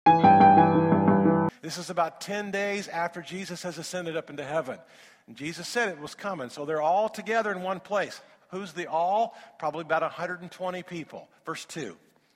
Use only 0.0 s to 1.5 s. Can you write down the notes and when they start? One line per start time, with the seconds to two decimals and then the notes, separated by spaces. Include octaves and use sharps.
0.06 E3 G#5
0.24 G2 G5
0.40 G2 G5
0.57 E3 G#5
0.75 E3
0.92 G2
1.08 G2
1.25 E3